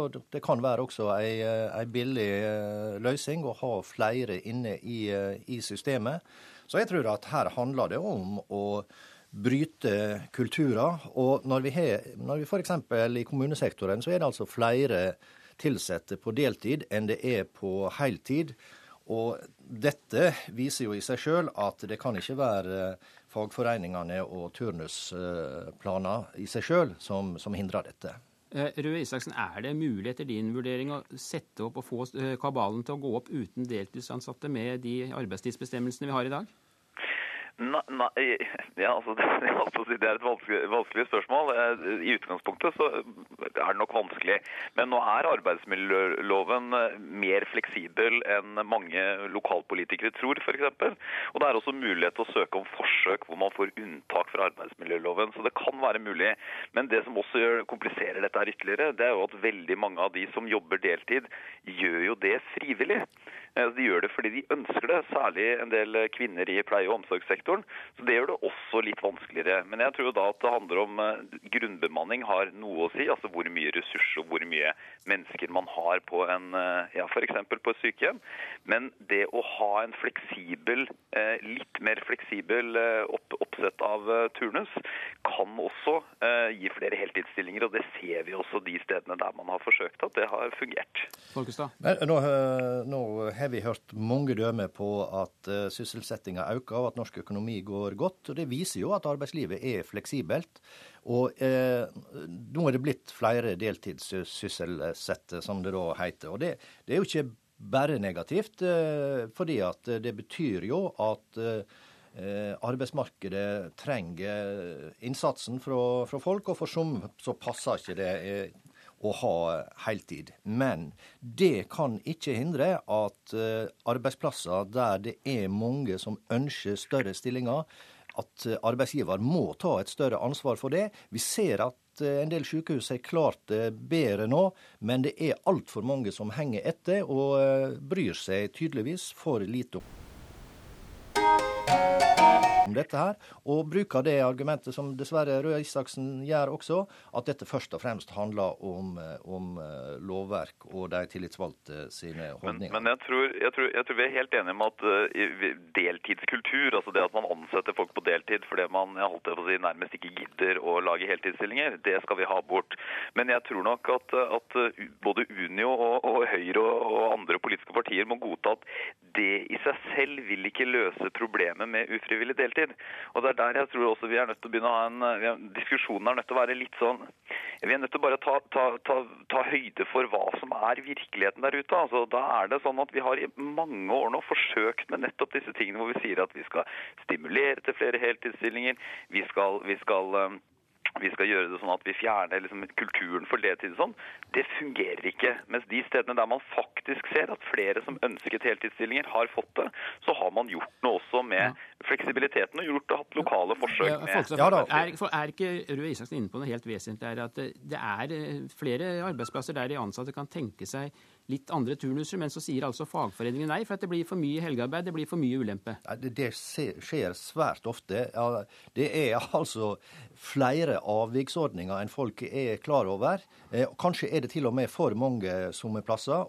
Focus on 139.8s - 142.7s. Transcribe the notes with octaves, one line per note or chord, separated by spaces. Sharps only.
D#4 G#4 G#5
C5
D3 F#3 C#4
F#4 F5 A5
F#3 A#3 D#4 E4
F#4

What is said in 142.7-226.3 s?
om dette her. Og bruker det argumentet som dessverre Røe Isaksen gjør også, at dette først og fremst handler om, eh, om lovverk og de tillitsvalgte sine holdninger. Men, men jeg, tror, jeg, tror, jeg, tror, vi er helt enige om at deltidskultur, altså det at man ansetter folk på deltid fordi man jeg holdt det på å si, nærmest ikke gidder å lage heltidsstillinger, det skal vi ha bort. Men jeg tror nok at, at både Unio og, og Høyre og, og, andre politiske partier må godta at det i seg selv vil ikke løse problemet med ufrivillig deltid. Og det er der jeg tror også vi er nødt til å begynne å ha en, en Diskusjonen er nødt til å være litt sånn Vi er nødt til å bare ta, ta, ta, ta høyde for hva som er virkeligheten der ute. Altså, da er det sånn at vi har i mange år nå forsøkt med nettopp disse tingene hvor vi sier at vi skal stimulere til flere heltidsstillinger. Vi skal, vi skal vi skal gjøre det sånn at vi fjerner liksom, kulturen for deltid og sånn, det fungerer ikke. Mens de stedene der man faktisk ser at flere som ønsket heltidsstillinger, har fått det, så har man gjort noe også med ja. fleksibiliteten og gjort hatt lokale forsøk med ja, er, er, ikke Røe Isaksen inne på noe helt vesentlig? Er at det er eh, flere arbeidsplasser der de ansatte kan tenke seg litt andre turnuser, men så sier altså fagforeningen nei, for at det blir for mye helgearbeid, det blir for mye ulempe. Det, skjer svært ofte. Det er altså flere avviksordninger enn folk er klar over. Eh, kanskje er det til og med for mange sommerplasser.